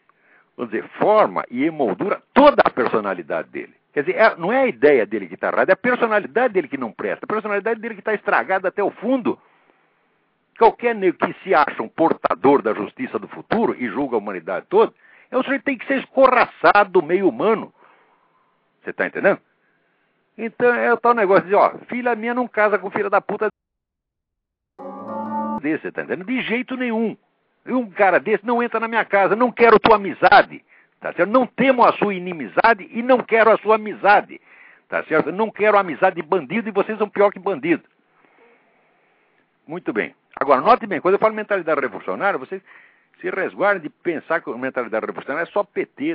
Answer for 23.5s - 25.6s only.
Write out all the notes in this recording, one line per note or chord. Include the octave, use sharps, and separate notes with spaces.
G3 C4 C#4 G#4
A2 D6
A3 F4 C#5 D#5
D4 D#4
C#5